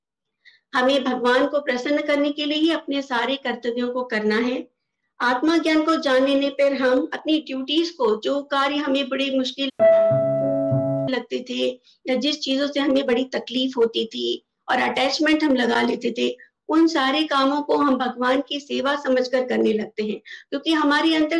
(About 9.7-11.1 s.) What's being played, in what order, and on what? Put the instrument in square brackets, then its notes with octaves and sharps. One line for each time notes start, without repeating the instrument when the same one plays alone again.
[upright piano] G#3 [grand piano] E5
[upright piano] C#3
C#4
C#3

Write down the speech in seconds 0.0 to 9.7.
हमें भगवान को प्रसन्न करने के लिए ही अपने सारे कर्तव्यों को करना है। आत्मा ज्ञान को जान लेने पर हम अपनी ड्यूटीज़ को, जो कार्य हमें बड़े मुश्किल